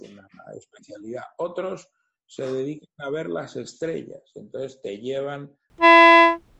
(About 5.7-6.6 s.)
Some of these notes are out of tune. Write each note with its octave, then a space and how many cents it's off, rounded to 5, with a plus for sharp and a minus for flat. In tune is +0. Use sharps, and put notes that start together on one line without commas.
E4 +30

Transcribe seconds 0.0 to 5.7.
una especialidad. Otros se dedican a ver las estrellas, entonces te llevan